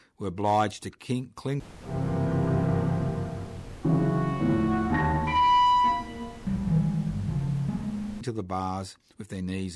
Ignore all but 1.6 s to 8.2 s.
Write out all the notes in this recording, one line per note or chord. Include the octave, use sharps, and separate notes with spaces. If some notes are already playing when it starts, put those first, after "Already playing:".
F#1 G2 C3 E3 F3 A#3
C#3 E3 F#3 F#4
E2 A2 F3
D#2 A5 A#6
B5 D7
A#3
A#1 F3 G3
D#3 E3 G3 G#3
G1
C#3 F3
G#3 A#3